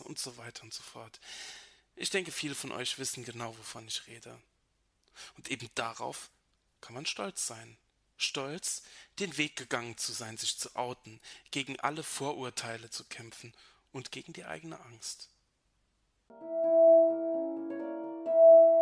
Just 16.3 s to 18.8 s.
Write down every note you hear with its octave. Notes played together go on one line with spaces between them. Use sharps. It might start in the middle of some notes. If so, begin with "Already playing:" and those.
Already playing: G3 A#3
E4
E4
E4
A#3
C#4
A#3
C#5
A#3 D5
A#3
E4 E5
E4